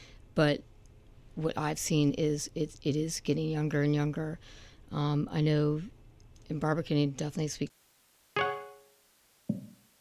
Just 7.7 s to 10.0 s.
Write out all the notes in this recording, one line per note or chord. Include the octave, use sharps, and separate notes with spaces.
G#4 C#5 F#5